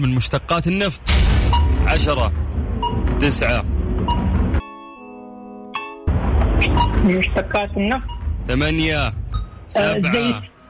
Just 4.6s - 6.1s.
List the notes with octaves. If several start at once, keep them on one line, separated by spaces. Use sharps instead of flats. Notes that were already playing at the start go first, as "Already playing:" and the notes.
Already playing: G#3 C#4 E4 A5 C#6
G#2 G#3 B3
C#4 E4 G#4 A5 C#6